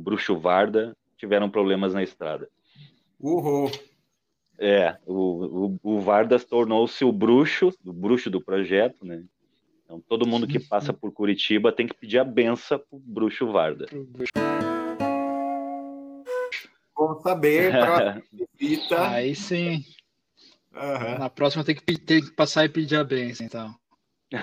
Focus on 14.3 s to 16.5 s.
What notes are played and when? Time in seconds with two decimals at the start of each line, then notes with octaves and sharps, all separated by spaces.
14.36 D3 B3 E4
14.61 B3
15.00 C#4 F5
16.27 B4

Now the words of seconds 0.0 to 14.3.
bruxo Varda tiveram problemas na estrada. Uhul! É, o, o, o Vardas tornou-se o bruxo, o bruxo do projeto, né? Então todo mundo que passa por Curitiba tem que pedir a benção pro bruxo Varda.